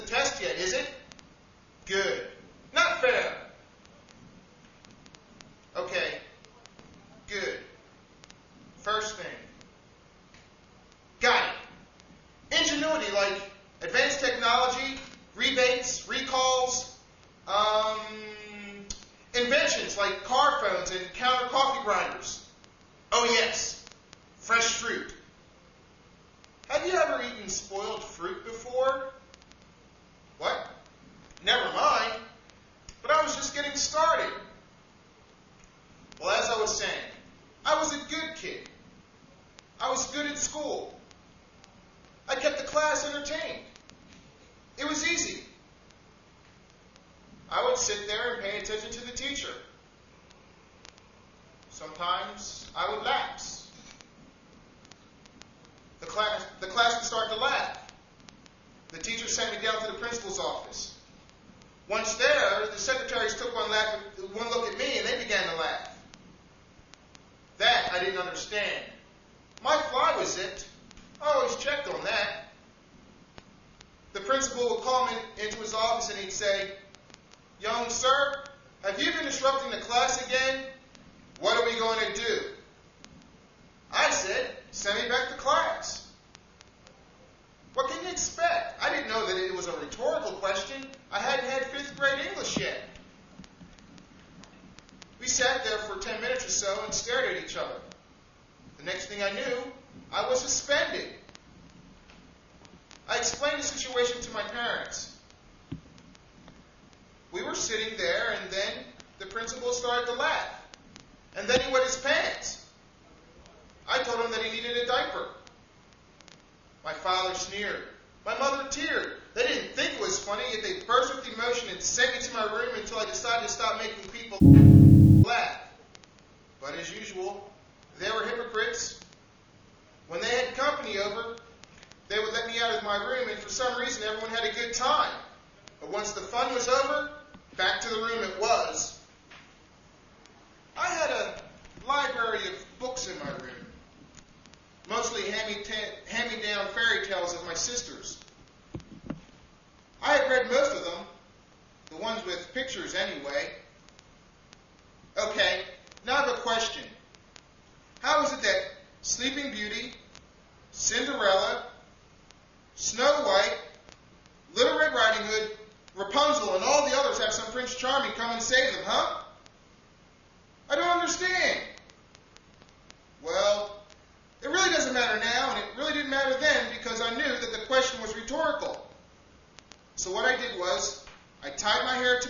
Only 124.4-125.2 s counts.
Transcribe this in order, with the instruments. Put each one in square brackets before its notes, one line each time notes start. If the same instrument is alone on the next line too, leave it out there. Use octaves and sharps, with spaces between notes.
[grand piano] G#1 F#2 C#3